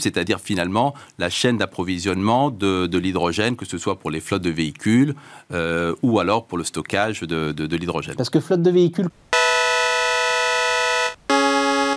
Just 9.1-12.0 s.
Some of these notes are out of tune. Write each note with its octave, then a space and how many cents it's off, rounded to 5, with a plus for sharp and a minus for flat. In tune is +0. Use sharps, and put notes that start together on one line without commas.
B4 +0 E5 -30 A5 +0
C#4 +0 G#4 +20